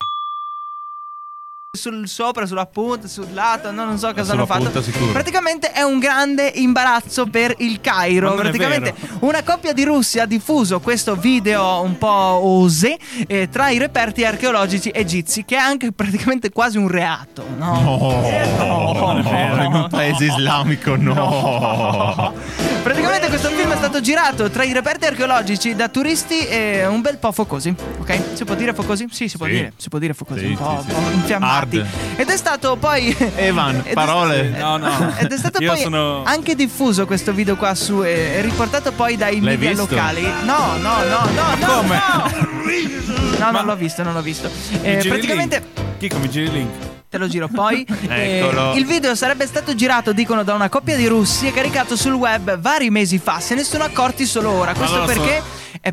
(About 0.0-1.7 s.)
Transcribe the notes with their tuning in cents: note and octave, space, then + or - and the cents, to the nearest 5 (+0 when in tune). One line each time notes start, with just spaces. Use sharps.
D6 +15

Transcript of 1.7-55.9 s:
sul sopra, sulla punta, sul lato, no, non so cosa Sulla hanno fatto. punta sicuro. Praticamente è un grande imbarazzo per il Cairo. Praticamente una coppia di russi ha diffuso questo video un po' osé eh, tra i reperti archeologici egizi, che è anche praticamente quasi un reato, no? No, in un paese islamico no. Praticamente questo film è stato girato tra i reperti archeologici da turisti e un bel po' focosi. Ok? Si può dire focosi? Sì, si può Sì. dire. Si può dire focosi, Sì, un po', sì, po' sì. infiammati. Hard. Ed è stato poi. Evan, parole. No, no. Ed è stato poi sono- anche diffuso questo video qua su e riportato poi dai L'hai media visto? locali. No, no, no, no, no. come? No, no non l'ho visto, non l'ho visto. Eh, praticamente link? Chicco, mi giri il link. Te lo giro poi. Eh, il video sarebbe stato girato, dicono, da una coppia di russi e caricato sul web vari mesi fa. Se ne sono accorti solo ora. Questo allora perché? È